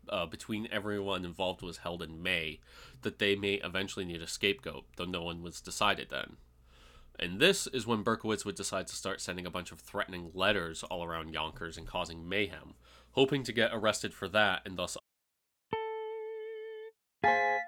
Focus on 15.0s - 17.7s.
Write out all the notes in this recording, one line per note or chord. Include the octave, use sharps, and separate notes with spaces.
A4
G#4 C5 F5 G#5 A6 B6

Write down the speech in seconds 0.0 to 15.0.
uh, between everyone involved was held in May, that they may eventually need a scapegoat, though no one was decided then. And this is when Berkowitz would decide to start sending a bunch of threatening letters all around Yonkers and causing mayhem, hoping to get arrested for that and thus